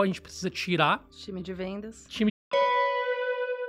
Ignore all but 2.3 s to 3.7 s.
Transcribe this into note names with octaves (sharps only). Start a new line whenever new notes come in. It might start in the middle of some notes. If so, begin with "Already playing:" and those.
B4 C#5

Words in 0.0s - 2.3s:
a gente precisa tirar. Time de vendas. Time